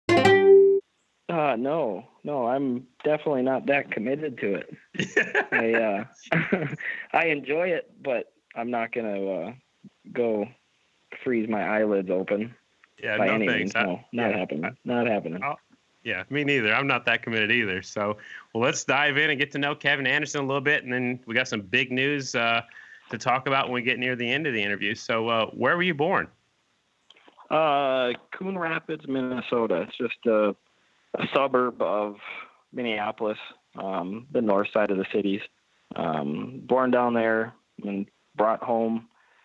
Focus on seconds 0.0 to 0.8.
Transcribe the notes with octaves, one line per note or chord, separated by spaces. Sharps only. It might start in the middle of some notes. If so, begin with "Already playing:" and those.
F4
C4
G4